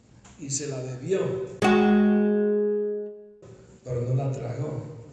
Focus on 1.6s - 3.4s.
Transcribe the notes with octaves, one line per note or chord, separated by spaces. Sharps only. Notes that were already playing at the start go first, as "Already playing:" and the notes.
G#3 F#4